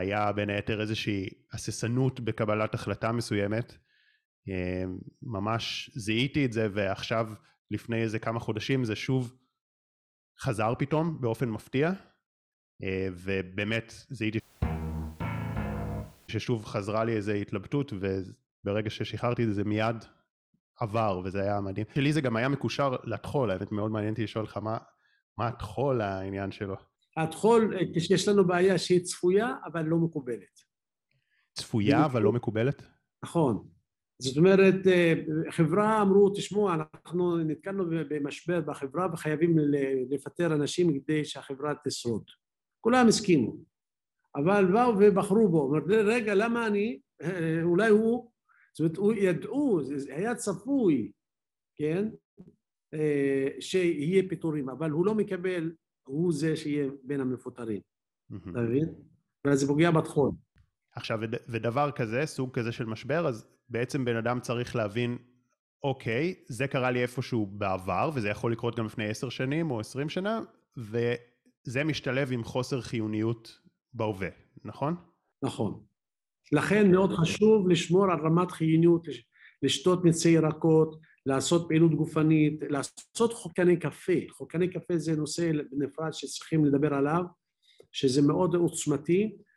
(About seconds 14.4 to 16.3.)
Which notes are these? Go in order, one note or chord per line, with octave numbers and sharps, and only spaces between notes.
D#2 E3 A#3
E2 A2 C#3
G#1 C#2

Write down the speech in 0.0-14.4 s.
היה בין היתר איזושהי הססנות בקבלת החלטה מסוימת. ממש זיהיתי את זה, ועכשיו, לפני איזה כמה חודשים, זה שוב חזר פתאום באופן מפתיע, ובאמת זיהיתי